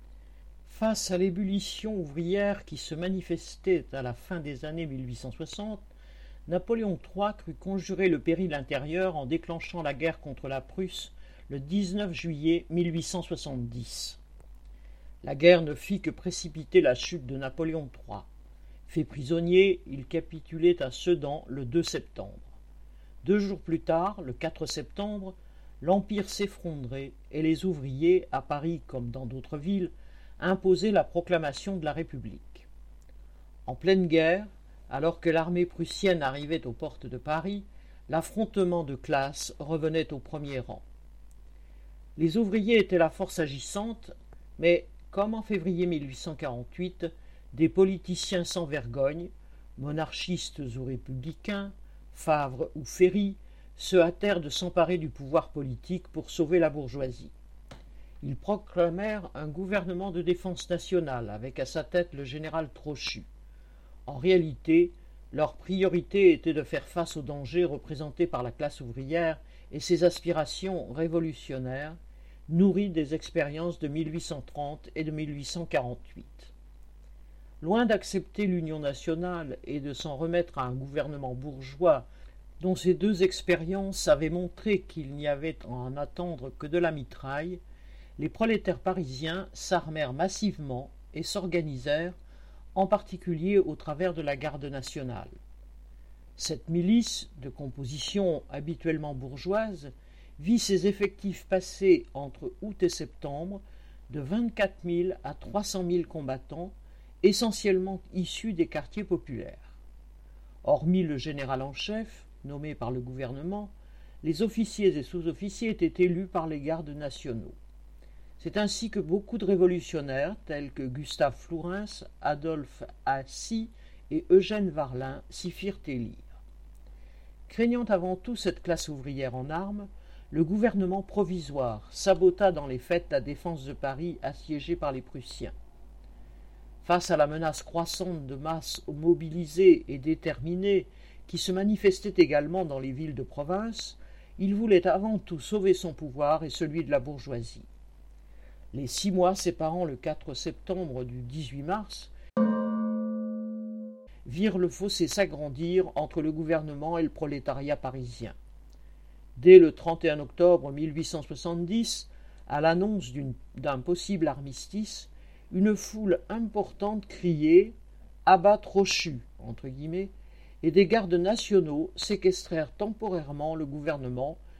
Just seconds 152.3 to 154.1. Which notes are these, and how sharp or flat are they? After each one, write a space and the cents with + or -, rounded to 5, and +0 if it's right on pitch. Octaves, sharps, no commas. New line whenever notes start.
A3 +0 C5 -5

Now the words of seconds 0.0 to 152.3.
Face à l'ébullition ouvrière qui se manifestait à la fin des années 1860, Napoléon III crut conjurer le péril intérieur en déclenchant la guerre contre la Prusse le 19 juillet 1870. La guerre ne fit que précipiter la chute de Napoléon III. Fait prisonnier, il capitulait à Sedan le 2 septembre. Deux jours plus tard, le 4 septembre, l'Empire s'effondrait et les ouvriers, à Paris comme dans d'autres villes, imposaient la proclamation de la République. En pleine guerre, alors que l'armée prussienne arrivait aux portes de Paris, l'affrontement de classe revenait au premier rang. Les ouvriers étaient la force agissante, mais, comme en février 1848, des politiciens sans vergogne, monarchistes ou républicains, Favre ou Ferry, se hâtèrent de s'emparer du pouvoir politique pour sauver la bourgeoisie. Ils proclamèrent un gouvernement de défense nationale avec à sa tête le général Trochu. En réalité, leur priorité était de faire face aux dangers représentés par la classe ouvrière et ses aspirations révolutionnaires, nourries des expériences de 1830 et de 1848. Loin d'accepter l'union nationale et de s'en remettre à un gouvernement bourgeois dont ces deux expériences avaient montré qu'il n'y avait à en attendre que de la mitraille, les prolétaires parisiens s'armèrent massivement et s'organisèrent, en particulier au travers de la garde nationale. Cette milice, de composition habituellement bourgeoise, vit ses effectifs passer entre août et septembre de 24 000 à 300 000 combattants, essentiellement issus des quartiers populaires. Hormis le général en chef, nommé par le gouvernement, les officiers et sous-officiers étaient élus par les gardes nationaux. C'est ainsi que beaucoup de révolutionnaires, tels que Gustave Flourens, Adolphe Assy et Eugène Varlin, s'y firent élire. Craignant avant tout cette classe ouvrière en armes, le gouvernement provisoire sabota dans les fêtes la défense de Paris assiégée par les Prussiens. Face à la menace croissante de masses mobilisées et déterminées qui se manifestait également dans les villes de province, il voulait avant tout sauver son pouvoir et celui de la bourgeoisie. Les six mois séparant le 4 septembre du 18 mars